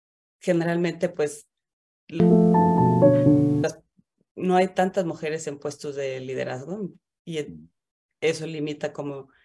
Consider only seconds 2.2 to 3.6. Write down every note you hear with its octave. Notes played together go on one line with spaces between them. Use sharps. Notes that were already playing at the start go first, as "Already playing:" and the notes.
Already playing: F3 A3
A3
A3 A5
B2 A5
D3 C#5
D3